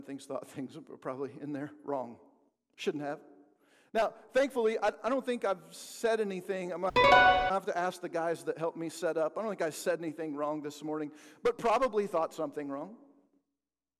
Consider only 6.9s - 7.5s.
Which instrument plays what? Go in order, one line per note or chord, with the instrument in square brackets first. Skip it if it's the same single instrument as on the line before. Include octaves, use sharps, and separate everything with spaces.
[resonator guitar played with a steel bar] B4
C#5
F#5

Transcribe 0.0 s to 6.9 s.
things, thought things, probably in there wrong. Shouldn't have. Now, thankfully, I, I, don't think I've said anything. I'm going